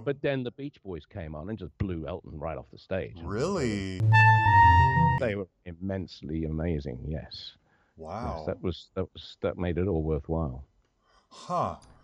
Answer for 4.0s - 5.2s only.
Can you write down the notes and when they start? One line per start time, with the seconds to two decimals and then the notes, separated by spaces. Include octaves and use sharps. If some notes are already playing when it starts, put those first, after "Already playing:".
Already playing: A2
4.13 A5
4.45 G2 A#5
4.62 F2
4.79 C3
4.96 E3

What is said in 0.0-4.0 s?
But then the Beach Boys came on and just blew Elton right off the stage. really?